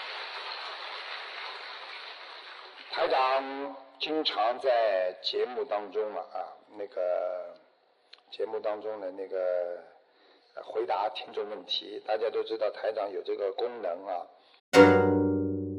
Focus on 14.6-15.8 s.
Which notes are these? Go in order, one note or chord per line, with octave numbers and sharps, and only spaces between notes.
G2 F#3 A#4 F5 F#5